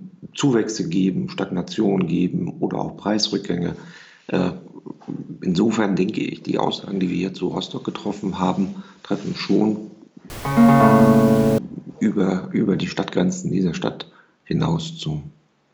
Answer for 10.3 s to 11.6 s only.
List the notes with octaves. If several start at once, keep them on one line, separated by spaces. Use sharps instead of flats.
C#3
A#3
C#3
A2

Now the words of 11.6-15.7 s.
über, über die Stadtgrenzen dieser Stadt hinaus zu.